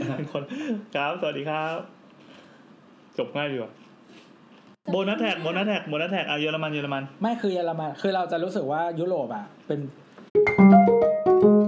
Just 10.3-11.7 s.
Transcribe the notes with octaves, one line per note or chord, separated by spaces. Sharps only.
G#4
C7
G3
F5
A#4
D#5
F#4
G#3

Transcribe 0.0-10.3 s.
มีคนครับ สวัสดีครับจบง่ายดีว่ะโบนัสแท็กโบนัสแท็กโบนัสแท็กอะเยอรมันเยอรมัน ไม่คือเยอรมัน คือเราจะรู้สึกว่ายุโรปอะ เป็น